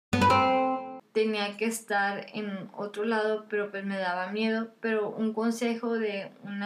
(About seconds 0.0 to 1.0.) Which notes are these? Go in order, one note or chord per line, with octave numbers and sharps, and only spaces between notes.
B3
B4
C4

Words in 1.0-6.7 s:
tenía que estar en otro lado, pero pues me daba miedo. Pero un consejo de una